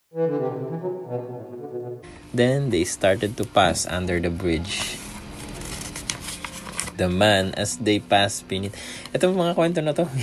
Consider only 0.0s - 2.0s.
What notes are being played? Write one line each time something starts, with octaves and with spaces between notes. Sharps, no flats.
E3
D3
C3
B2
C3
E3
F#3
B2
C3
B2
A2
B2
D3
B2
B2